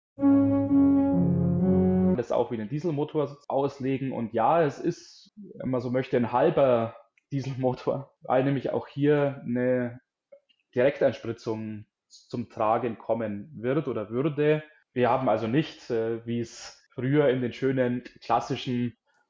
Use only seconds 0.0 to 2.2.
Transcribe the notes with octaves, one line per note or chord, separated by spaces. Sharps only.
G#2 C#4
F#2 C#3 C#4
F#2 C#3 F3
F#2 C#3 F#3